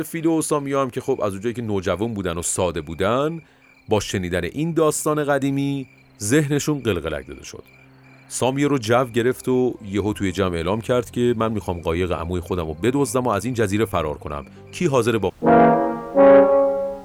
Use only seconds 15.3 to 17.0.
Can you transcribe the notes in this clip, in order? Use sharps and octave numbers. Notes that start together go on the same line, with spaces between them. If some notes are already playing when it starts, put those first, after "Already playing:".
C#3 E3 A#3
G3 C#4 G#4 C#5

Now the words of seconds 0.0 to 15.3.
فیلو و سامیا هم که خب از اونجایی که نوجوان بودن و ساده بودن با شنیدن این داستان قدیمی ذهنشون قلقلک داده شد. سامیه رو جو گرفت و یهو توی جمع اعلام کرد که من می‌خوام قایق عموی خودم رو بدزدم و از این جزیره فرار کنم. کی حاضر با